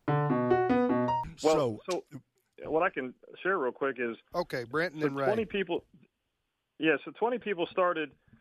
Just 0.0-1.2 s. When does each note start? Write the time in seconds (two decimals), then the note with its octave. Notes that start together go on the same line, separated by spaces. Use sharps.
0.08 D3
0.30 B2
0.50 F#4
0.69 B3
0.89 B2
1.08 A#5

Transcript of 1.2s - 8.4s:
Well, so so what I can share real quick is Okay, Brenton and so then Ray. 20 people. Yeah, so 20 people started